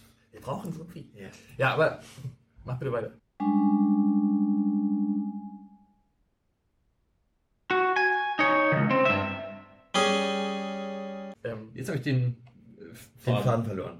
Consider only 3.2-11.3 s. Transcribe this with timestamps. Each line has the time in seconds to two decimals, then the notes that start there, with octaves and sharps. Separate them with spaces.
3.40 G3 G#3 C#4 D4 G#5
7.71 F#4
7.96 G#5
8.39 D#4 C#5
8.72 C#2 D#3
8.91 C4
9.05 G2 E5
9.95 G3 C#4 G#4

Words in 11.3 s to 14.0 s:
Ähm, jetzt habe ich den, äh, Den Faden verloren.